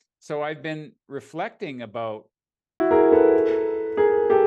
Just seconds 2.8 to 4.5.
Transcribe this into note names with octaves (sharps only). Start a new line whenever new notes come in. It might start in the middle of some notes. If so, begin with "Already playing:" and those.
Already playing: E4 F#4
G#4 A#4
A4 B4
G#4 A#4
G4 A4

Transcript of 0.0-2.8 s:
So I've been reflecting about